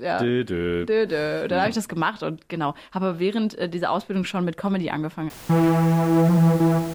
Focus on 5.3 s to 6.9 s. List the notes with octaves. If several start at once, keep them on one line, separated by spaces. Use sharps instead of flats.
E3
F3
E3
E3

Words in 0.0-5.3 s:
Ja. Dö, dö. Dö, dö. Dann habe ich das gemacht und genau. Habe während äh, dieser Ausbildung schon mit Comedy angefangen.